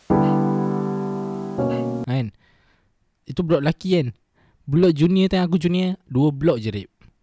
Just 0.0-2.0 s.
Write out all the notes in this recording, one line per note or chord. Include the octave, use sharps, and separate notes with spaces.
D3 G3 B3 E4 G4
B2 A#3 C#4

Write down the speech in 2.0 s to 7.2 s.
kan? Itu blok lelaki kan? Blok junior time aku junior 2 blok je Rip